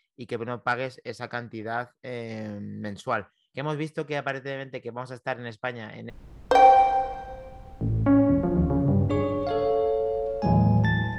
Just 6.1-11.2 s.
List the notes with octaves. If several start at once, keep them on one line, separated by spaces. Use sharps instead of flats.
C5 G5
A1
C#4
E1
F3
D#2
C#3
G2
D4 G#4 C#5 C#6
A4 C#5 F5
D#2 A2 E3 F#3 G#3 G#5
A5 A6